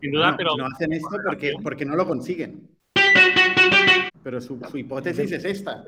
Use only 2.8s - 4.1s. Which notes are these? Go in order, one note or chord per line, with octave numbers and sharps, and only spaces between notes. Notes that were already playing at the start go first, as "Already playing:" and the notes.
G4
F#4
F#4
F#4
G4
F#4